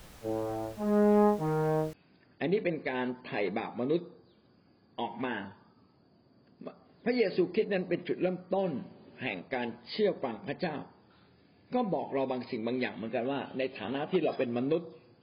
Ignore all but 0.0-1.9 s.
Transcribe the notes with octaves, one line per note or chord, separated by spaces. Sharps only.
A2
G#3
D#3